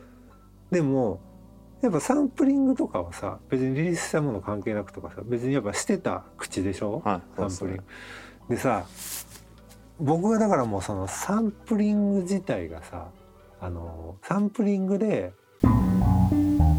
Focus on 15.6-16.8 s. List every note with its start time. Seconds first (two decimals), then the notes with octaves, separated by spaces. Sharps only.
15.64 B1 A2 B3 C4
15.81 G2 F#3
16.01 A#1 F#2
16.32 D4
16.59 D#2